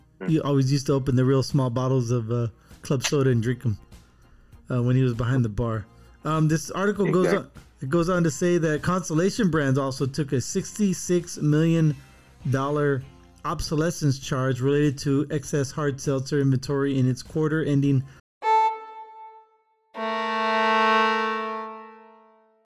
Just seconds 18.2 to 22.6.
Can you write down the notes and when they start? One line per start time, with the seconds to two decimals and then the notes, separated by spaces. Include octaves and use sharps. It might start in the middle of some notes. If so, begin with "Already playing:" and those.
18.43 A4
19.96 A3 A#4